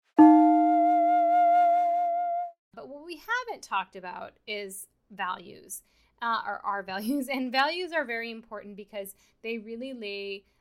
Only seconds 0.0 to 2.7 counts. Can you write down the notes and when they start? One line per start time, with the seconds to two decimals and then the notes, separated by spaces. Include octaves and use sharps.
0.19 D#4 F5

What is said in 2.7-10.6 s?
But what we haven't talked about is values, uh, or our values. And values are very important because they really lay